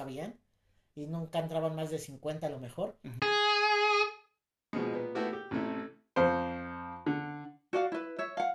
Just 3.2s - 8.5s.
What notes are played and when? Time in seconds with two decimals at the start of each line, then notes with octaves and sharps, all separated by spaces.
3.22 G#4
4.73 B2 F3 G#3
4.93 A#2 B3
5.15 A3 B3 E4 F#4 G4
5.33 G4
5.51 A1 C3 A3 E4
6.16 F2 C5
7.06 D3
7.73 F#4 D5 F5 F#5
7.92 E4 B4
8.19 C#5 E5
8.37 F5 F#5